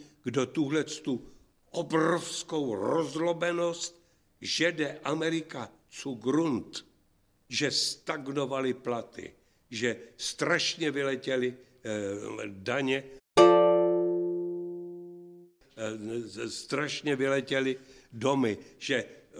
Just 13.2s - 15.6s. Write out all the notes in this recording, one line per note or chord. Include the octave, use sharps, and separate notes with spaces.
F3 A4 D5